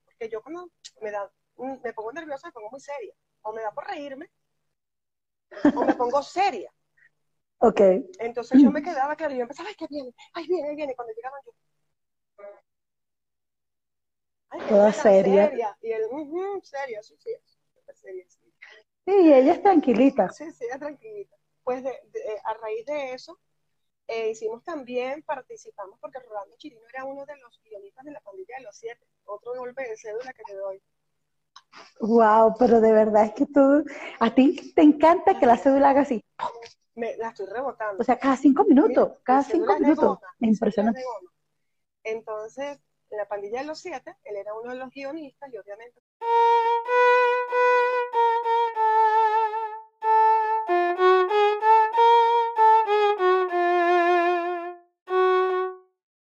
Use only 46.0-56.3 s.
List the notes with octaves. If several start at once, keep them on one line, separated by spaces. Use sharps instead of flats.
A#4
B4
B4
A#4
A#4
A4
A4
F4
F#4
G#4
A4
A#4
A4
G#4
F#4
F4
F#4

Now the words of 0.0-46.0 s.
Porque yo cuando me da, mm, me pongo nerviosa, me pongo muy seria. O me da por reírme, o me pongo seria. ok. Entonces yo me quedaba, claro, y yo empezaba, ay, que viene, ay, viene, viene. Y cuando llegaban yo, Toda buena, seria. Y él, "Ujú, seria, sí, sí, seria, sí. Sí, ella es tranquilita. Sí, sí, ya tranquilita. Pues de, de- a raíz de eso, eh, hicimos también, participamos, porque Rolando Chirino era uno de los guionistas de la pandilla de los siete. Otro golpe de cédula que te doy. Wow, pero de verdad es que tú, a ti te encanta que la cédula haga así. Me, la estoy rebotando. O sea, cada cinco minutos, Mi- cada cinco minutos. de goma. Entonces, en la pandilla de los siete, él era uno de los guionistas y obviamente, o